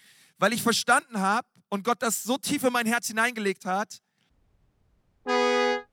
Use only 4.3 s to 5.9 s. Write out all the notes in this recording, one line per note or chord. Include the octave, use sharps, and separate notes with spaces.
B3 G#4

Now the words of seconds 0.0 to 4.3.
weil ich verstanden habe und Gott das so tief in mein Herz hineingelegt hat,